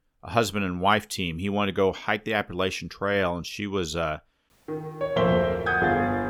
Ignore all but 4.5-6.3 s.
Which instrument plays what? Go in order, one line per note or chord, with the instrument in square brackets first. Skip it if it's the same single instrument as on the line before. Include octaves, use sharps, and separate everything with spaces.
[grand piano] D#3
C#5
D1 F2 A#3 C5 E5 G7
F#5 D#6 G6 G#6
G1 G#4 F5 A6